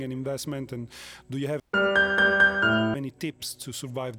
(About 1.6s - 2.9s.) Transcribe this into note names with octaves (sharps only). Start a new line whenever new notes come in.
G3 F6
G6
G3 G6
G6
A2 F6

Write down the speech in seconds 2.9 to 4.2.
any tips to survive